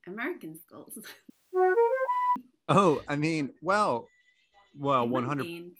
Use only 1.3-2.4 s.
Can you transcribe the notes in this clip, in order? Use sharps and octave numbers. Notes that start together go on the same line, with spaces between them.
F#4
A#4
C5
B5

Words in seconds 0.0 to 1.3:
American schools?